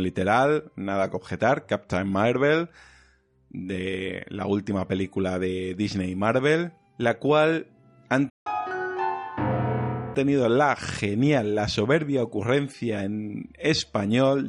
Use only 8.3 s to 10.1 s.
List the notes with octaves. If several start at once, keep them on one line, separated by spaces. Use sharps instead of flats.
F#5 G#5 D#6
F#4 F#6
G5 A5 C6
B1 F2 G#2 A3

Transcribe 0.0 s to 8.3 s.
literal, nada que objetar, Captain Marvel, de la última película de Disney Marvel, la cual han